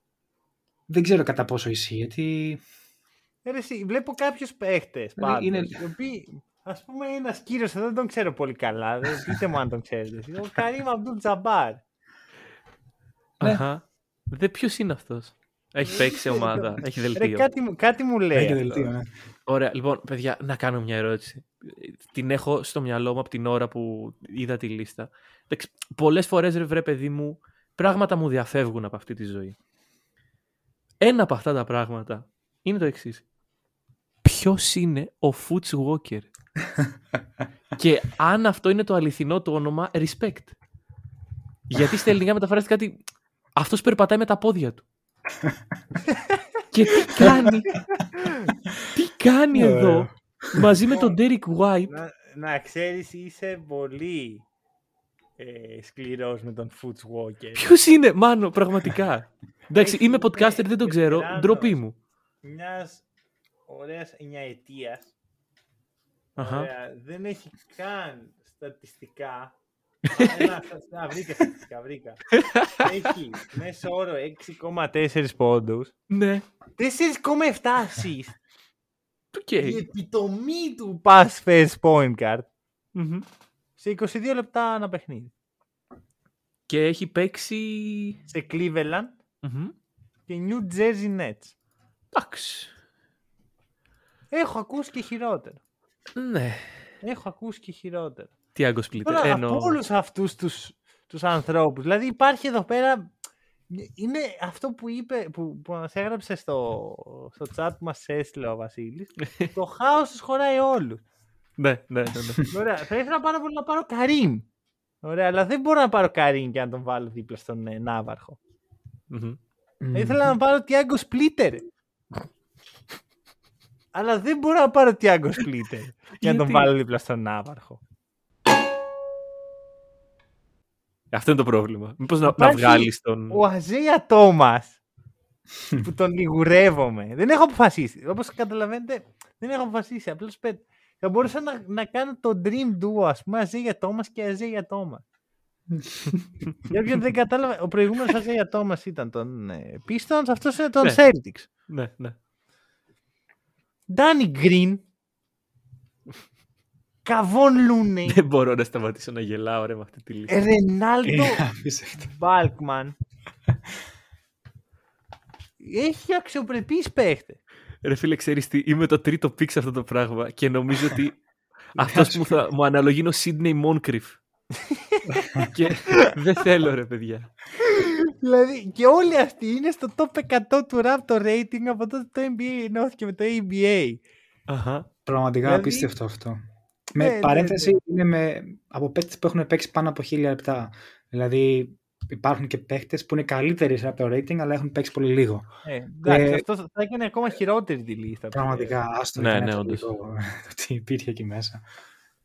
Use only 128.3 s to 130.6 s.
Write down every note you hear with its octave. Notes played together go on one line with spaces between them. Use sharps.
C#5 F5 G#5 A5